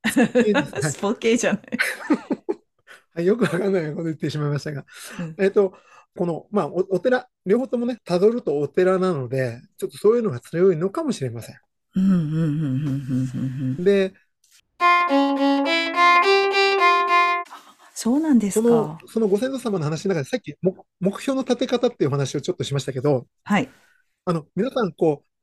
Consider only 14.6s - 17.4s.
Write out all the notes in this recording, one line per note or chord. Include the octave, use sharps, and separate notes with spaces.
F4
C#4
C#4
E4
F4
G4
G4
F4
F4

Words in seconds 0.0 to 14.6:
スピ系 はいスポ系じゃない。はい、よくわかんないこと言ってしまいましたが。うんえっと、この、まあお、お寺、両方ともね、辿るとお寺なので、ちょっとそういうのが強いのかもしれません。で、